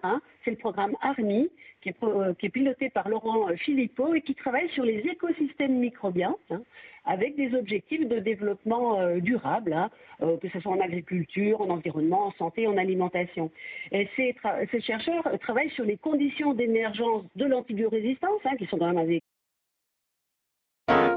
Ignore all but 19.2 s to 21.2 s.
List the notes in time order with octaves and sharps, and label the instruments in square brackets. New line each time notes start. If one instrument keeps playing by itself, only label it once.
[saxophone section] F2 G#3 C#4 [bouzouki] D#3 B3 A4 [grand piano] F4 [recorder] A#4